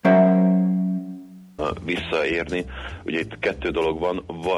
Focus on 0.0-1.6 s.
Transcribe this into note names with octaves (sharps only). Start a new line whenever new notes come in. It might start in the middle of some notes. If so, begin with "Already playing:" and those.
F#3 C#4 A#4 C5 E5 F#5